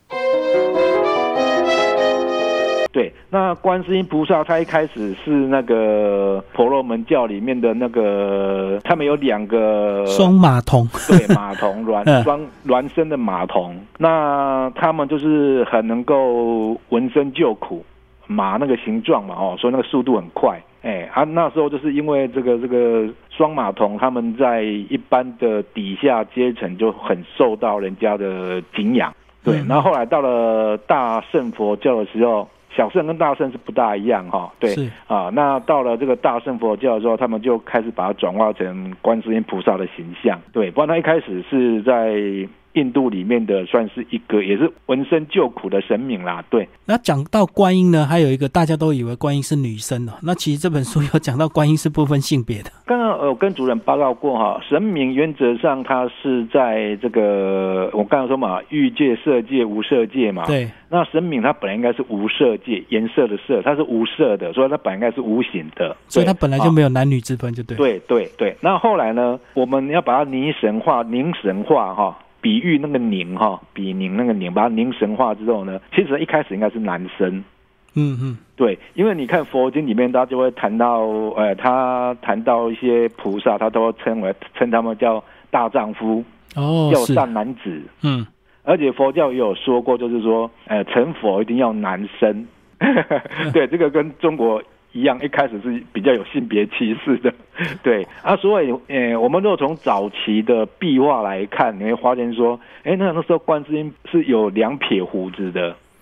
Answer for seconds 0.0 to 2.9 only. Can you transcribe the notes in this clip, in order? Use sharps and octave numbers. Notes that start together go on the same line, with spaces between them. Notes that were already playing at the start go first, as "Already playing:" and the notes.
B3 C5
D#4
C5
F#3
E4 C5
G#4
D5
B3
C4 D#5
F4
E5
G#3
C4 D#5
F4
D#5
A3
G4